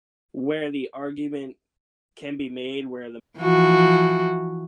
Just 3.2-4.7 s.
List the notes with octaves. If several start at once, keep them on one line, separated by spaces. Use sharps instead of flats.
E3 F3 F#4